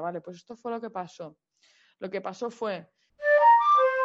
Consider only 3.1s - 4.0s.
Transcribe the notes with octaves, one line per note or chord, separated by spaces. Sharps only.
D5
A#5
D6
C5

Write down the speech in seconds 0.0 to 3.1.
Vale, pues esto fue lo que pasó. Lo que pasó fue